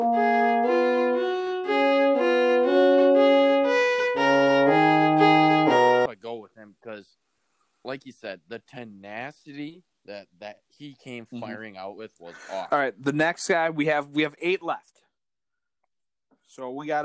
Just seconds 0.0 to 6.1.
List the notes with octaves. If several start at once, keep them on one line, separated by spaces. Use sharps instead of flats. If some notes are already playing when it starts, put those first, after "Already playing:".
Already playing: A#3
G#4
B3 F4
F#4
C#4 G#4
B3 F4
C#4 F#4
G#4
B4
C#3 A#4
D#3 G#4
G#4
B2 A#4